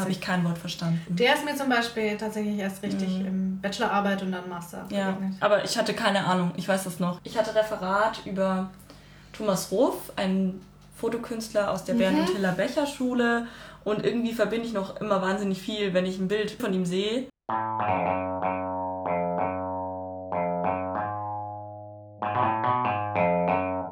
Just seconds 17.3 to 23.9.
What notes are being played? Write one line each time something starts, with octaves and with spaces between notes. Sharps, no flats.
A2
G#2
F#2
F2
F#2
F#2
F2
F#2
F2
F#2
G#2
G#2
B2
A2
B2
G#2
F2
F#2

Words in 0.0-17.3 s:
habe ich kein Wort verstanden. Der ist mir zum Beispiel tatsächlich erst richtig im Bachelorarbeit und dann Master Mhm. Ja, begegnet. aber ich hatte keine Ahnung, ich weiß das noch. Ich hatte Referat über Thomas Ruff, einen Fotokünstler aus der Bernd und Hiller Becher Schule und irgendwie verbinde ich noch immer wahnsinnig viel, wenn ich ein Bild von ihm sehe,